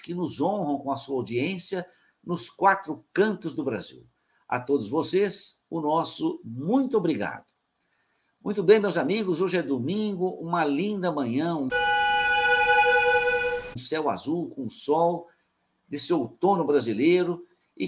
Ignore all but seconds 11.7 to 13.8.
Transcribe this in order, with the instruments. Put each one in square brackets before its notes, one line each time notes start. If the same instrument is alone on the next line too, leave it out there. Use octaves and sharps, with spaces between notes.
[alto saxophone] B4 [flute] G#5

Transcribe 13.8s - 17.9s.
céu azul com sol desse outono brasileiro e